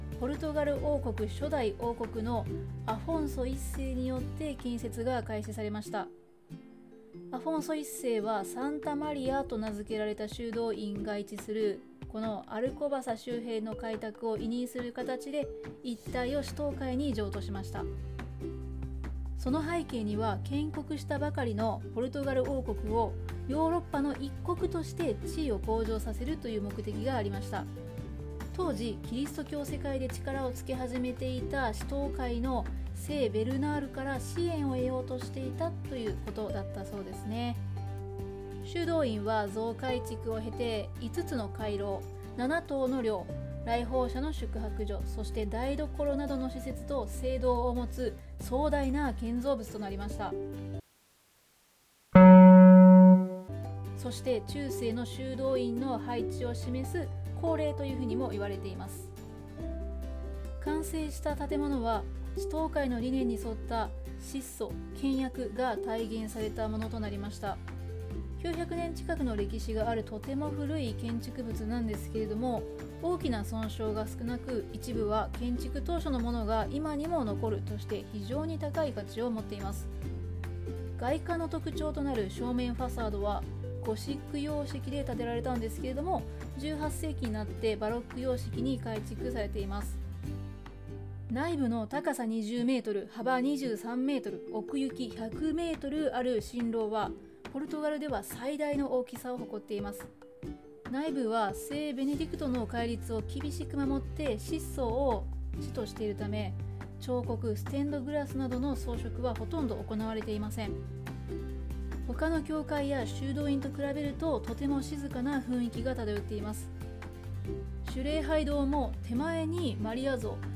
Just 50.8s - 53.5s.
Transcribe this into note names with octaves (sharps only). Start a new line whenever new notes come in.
F#3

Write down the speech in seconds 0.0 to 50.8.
ポルトガル王国初代王国の アフォンソ1世によって建設が開始されました。アフォンソ1世はサンタマリアと名付けられた修道院が位置するこのアルコバサ周辺の開拓を委任する形で 一帯を首都会に譲渡しました。その背景には建国したばかりのポルトガル王国をヨーロッパの一国として地位を向上させるという目的がありました。当時キリスト教世界で力をつけ始めていた首都会の聖ベルナールから支援を得ようとしていたということだったそうですね。修道院は増改築を経て5つの回廊 7棟の寮 来訪者の宿泊所そして台所などの施設と聖堂を持つ壮大な建造物となりました。